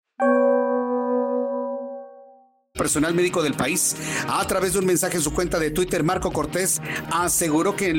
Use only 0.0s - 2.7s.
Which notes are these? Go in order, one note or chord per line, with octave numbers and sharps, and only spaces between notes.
B3 C#5 G5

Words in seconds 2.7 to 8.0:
personal médico del país. A través de un mensaje en su cuenta de Twitter, Marco Cortés aseguró que en